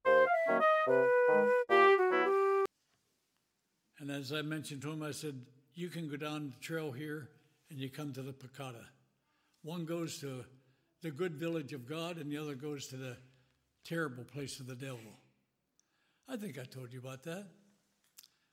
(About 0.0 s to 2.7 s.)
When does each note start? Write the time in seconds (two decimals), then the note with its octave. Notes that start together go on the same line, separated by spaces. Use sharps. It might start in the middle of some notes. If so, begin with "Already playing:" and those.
0.06 D#2 C5
0.26 F5
0.33 E5
0.47 D#3 F#3 A#3 C#4
0.60 D#5
0.87 C3 B4
1.29 D#3 G#3
1.70 A#2 G4
1.97 F#4
2.11 F#3 B3 E4
2.25 G4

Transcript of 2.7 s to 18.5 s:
And as I mentioned to him, I said, You can go down the trail here and you come to the Pacata. One goes to the good village of God, and the other goes to the terrible place of the devil. I think I told you about that.